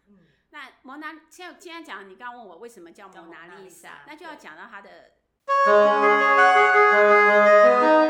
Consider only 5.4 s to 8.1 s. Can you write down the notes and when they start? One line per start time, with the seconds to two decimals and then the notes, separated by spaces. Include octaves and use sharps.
5.48 C#5
5.66 G#3
5.84 C#4
6.02 G#4
6.20 C#5
6.38 F#5
6.56 G#4
6.74 G#4
6.92 G#3
7.09 G#4
7.28 G#3
7.45 D#5
7.63 B3
7.81 D#4